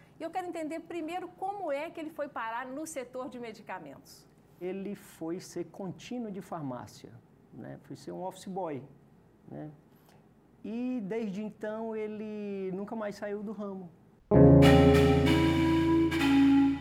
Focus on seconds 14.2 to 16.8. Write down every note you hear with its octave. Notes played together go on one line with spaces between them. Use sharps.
E2 C#3 F3 G#3
C4
C4
E4
E4
C#4